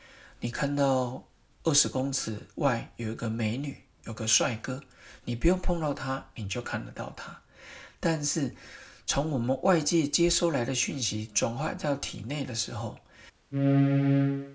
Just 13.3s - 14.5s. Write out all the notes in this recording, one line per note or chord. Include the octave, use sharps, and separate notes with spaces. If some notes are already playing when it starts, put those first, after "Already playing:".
C#3